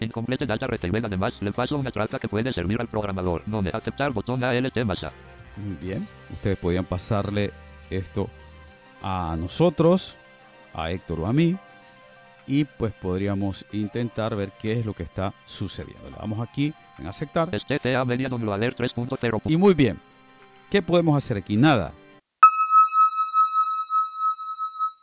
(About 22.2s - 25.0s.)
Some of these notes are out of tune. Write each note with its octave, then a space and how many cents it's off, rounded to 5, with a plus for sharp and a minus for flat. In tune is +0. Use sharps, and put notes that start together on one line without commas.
E6 -40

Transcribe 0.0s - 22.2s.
Incomplete data reciben. Además, le paso una traza que puede servir al programador. No me aceptar botón ALT masa. muy bien, ustedes podían pasarle esto a nosotros, a Héctor o a mí, y pues podríamos intentar ver qué es lo que está sucediendo. Le damos aquí en aceptar. TA Media Downloader 3.0. Y muy bien, ¿qué podemos hacer aquí? Nada,